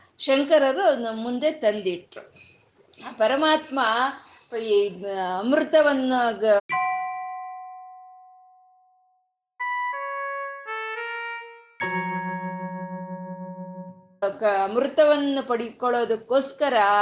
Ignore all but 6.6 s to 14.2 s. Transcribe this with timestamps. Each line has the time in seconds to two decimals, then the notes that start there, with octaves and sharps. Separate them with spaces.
6.69 F#5 C6 B6 D7
9.60 B5
9.93 C#5
10.67 A4
10.96 A#4
11.80 F3 F#3 C#5 A#5 G#6 C#7